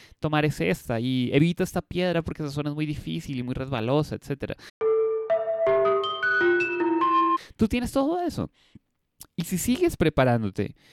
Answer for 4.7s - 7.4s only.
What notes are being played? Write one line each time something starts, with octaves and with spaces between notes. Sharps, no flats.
A4
E5
G4
D#6
G7
F#6
F4
E7
E4
C6